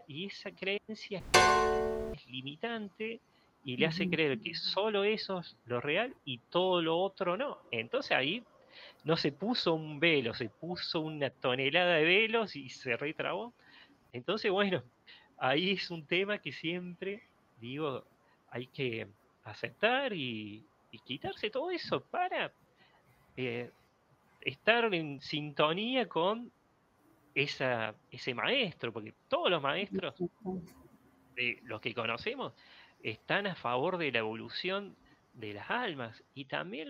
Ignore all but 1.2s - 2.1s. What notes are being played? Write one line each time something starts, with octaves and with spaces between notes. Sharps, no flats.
A3 F#4 C5 D5